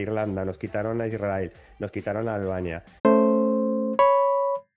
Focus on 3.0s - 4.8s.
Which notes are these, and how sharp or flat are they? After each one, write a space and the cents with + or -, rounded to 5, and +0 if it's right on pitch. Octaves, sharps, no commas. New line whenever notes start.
A3 +0 C#4 +0 C5 +0
C#5 +5 B5 +0